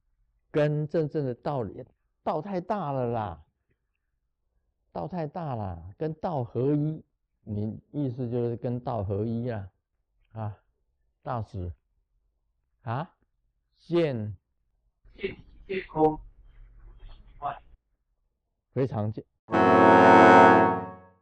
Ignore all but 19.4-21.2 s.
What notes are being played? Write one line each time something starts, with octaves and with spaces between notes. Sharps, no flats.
F#2 A2 E3 C4 C#5 A#5